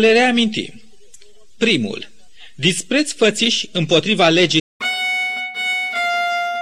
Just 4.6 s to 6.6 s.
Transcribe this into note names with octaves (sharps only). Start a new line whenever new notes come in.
F#5
F#5
F5